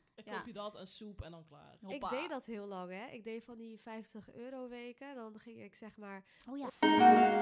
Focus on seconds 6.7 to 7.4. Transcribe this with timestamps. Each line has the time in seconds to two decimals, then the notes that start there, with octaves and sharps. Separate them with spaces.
6.82 G#3 D#4
6.98 A#3 F#4
7.11 G#3
7.16 F5